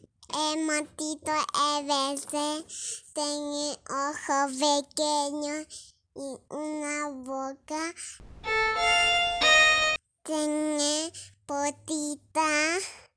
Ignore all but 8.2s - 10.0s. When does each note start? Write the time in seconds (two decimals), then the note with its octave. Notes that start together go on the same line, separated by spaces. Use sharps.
8.45 A4
8.77 F5
9.41 D#5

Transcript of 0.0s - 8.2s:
el montito es verde, tiene ojos pequeños y una boca,